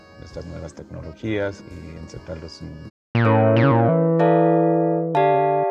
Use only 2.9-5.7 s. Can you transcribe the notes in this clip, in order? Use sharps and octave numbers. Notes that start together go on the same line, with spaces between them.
A#2
A2 C#4 E4 A#4 C#5
A#2
C#3
A#2
E3
E4 A4 D5 F5 A5
D3 G4 D5 F5 A5
C#3
D3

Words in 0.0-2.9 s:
estas nuevas tecnologías y insertarlos